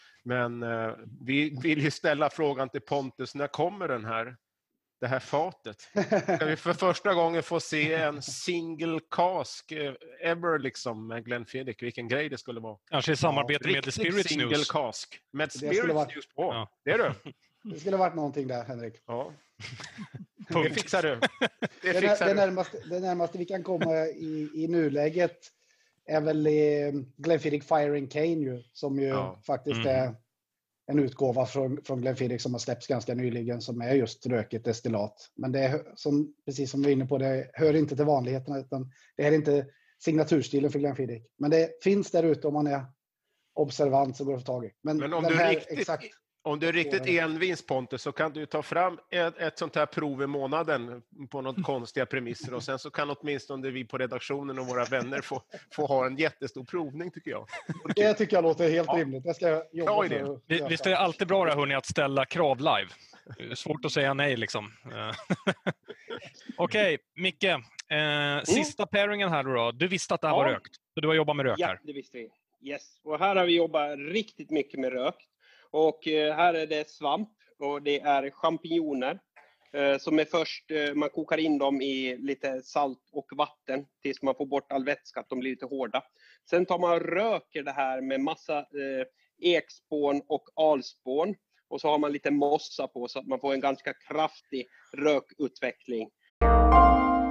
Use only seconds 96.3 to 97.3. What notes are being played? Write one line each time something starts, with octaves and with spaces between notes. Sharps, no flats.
B1 A#3 D#4
C4 F5 G5 C6